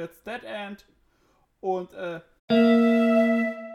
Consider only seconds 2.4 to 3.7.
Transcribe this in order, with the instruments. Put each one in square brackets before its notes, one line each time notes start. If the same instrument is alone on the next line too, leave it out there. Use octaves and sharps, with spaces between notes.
[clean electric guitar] A#3 [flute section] E5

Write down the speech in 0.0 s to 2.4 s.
jetzt Dead End. Und äh,